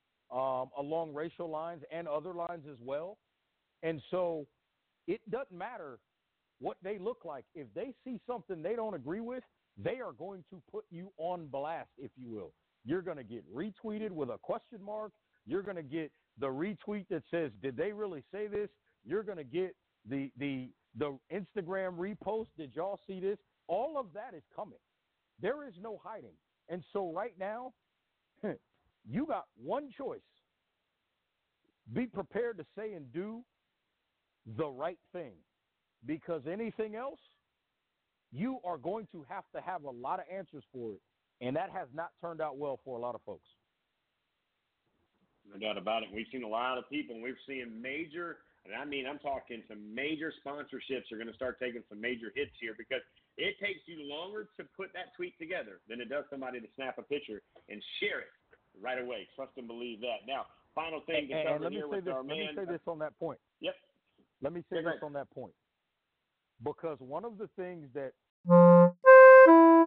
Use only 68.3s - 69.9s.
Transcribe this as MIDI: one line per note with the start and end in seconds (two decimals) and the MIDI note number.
68.47 68.84 53
69.06 69.44 72
69.47 69.84 64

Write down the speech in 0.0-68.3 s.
um, along racial lines and other lines as well. And so it doesn't matter what they look like. If they see something they don't agree with, they are going to put you on blast, if you will. You're going to get retweeted with a question mark. You're going to get the retweet that says, "Did they really say this?" You're going to get the the the Instagram repost. Did y'all see this? All of that is coming. There is no hiding. And so right now, you got one choice. Be prepared to say and do the right thing because anything else, you are going to have to have a lot of answers for it. And that has not turned out well for a lot of folks. No doubt about it. We've seen a lot of people, and we've seen major, and I mean, I'm talking some major sponsorships are going to start taking some major hits here because it takes you longer to put that tweet together than it does somebody to snap a picture and share it right away. Trust and believe that. Now, final thing to cover let me here say with this, our let man. me say uh, this on that point. Yep. Let me say Yeah, this on that point. Because one of the things that,